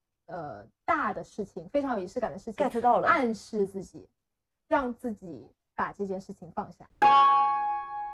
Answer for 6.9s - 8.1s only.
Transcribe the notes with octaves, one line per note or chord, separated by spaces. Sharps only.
G#5 C#6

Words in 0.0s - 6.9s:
呃大的事情，非常有仪式感的事情，get 到了。暗示自己，让自己把这件事情放下。